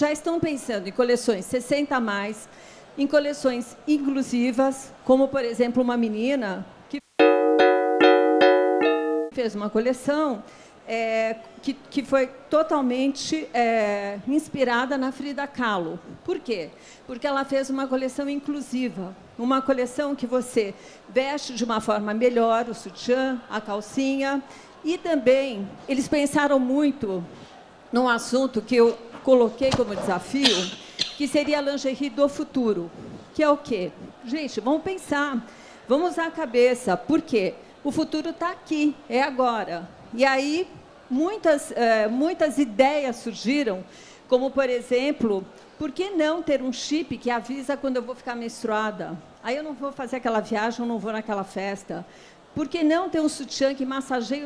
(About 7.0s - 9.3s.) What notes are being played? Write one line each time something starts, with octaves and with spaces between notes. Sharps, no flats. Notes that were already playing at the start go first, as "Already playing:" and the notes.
D#4 F#4 A#4 C#5 F#5
D#4 F#4 A#4 C#5 F#5
D#4 F#4 A#4 C#5 F#5
D#4 F#4 A#4 C#5 F#5
D#4 A#4 E5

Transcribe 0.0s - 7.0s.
já estão pensando em coleções 60 a mais, em coleções inclusivas, como, por exemplo, uma menina que